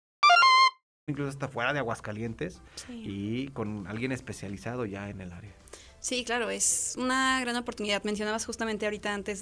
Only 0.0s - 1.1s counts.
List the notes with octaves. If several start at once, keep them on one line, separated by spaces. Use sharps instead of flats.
D6
F5
F6
C6